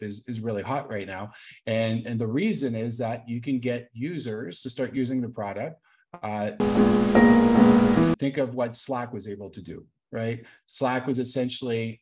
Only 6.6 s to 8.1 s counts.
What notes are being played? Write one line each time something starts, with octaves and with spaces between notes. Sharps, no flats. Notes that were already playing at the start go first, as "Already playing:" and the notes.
Already playing: A#1 A#2 G#3 B3 G#4
A#1 A#2 G#3 B3
A#1 A#2 G#3 A#3 B3 A#4
A#1 A#2 G#3 B3
E3 B3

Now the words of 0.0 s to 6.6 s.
is is really hot right now, and and the reason is that you can get users to start using the product. Uh,